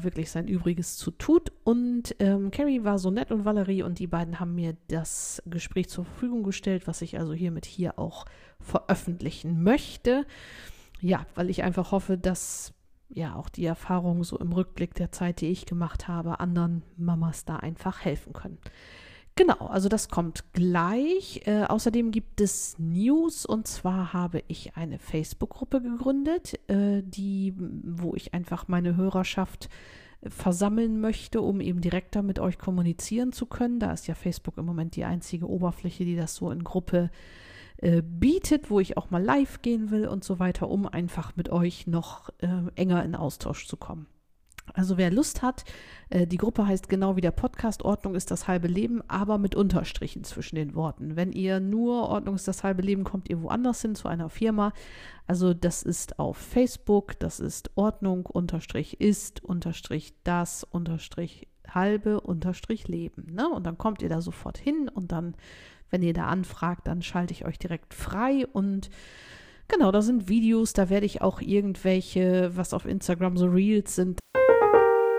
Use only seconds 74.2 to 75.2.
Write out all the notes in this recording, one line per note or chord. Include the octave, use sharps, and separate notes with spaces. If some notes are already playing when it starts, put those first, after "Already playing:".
C5
A#4
G#4
G4 A#4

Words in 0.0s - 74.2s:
wirklich sein Übriges zu tut. Und ähm, Carrie war so nett und Valerie und die beiden haben mir das Gespräch zur Verfügung gestellt, was ich also hiermit hier auch veröffentlichen möchte. Ja, weil ich einfach hoffe, dass ja auch die Erfahrungen so im Rückblick der Zeit, die ich gemacht habe, anderen Mamas da einfach helfen können. Genau, also das kommt gleich. Äh, außerdem gibt es News und zwar habe ich eine Facebook-Gruppe gegründet, äh, die, wo ich einfach meine Hörerschaft versammeln möchte, um eben direkter mit euch kommunizieren zu können. Da ist ja Facebook im Moment die einzige Oberfläche, die das so in Gruppe äh, bietet, wo ich auch mal live gehen will und so weiter, um einfach mit euch noch äh, enger in Austausch zu kommen. Also wer Lust hat, äh, die Gruppe heißt genau wie der Podcast Ordnung ist das halbe Leben, aber mit Unterstrichen zwischen den Worten. Wenn ihr nur Ordnung ist das halbe Leben, kommt ihr woanders hin zu einer Firma. Also das ist auf Facebook, das ist Ordnung unterstrich ist unterstrich das unterstrich halbe unterstrich Leben. Ne? Und dann kommt ihr da sofort hin und dann, wenn ihr da anfragt, dann schalte ich euch direkt frei und Genau, da sind Videos, da werde ich auch irgendwelche, was auf Instagram so Reels sind,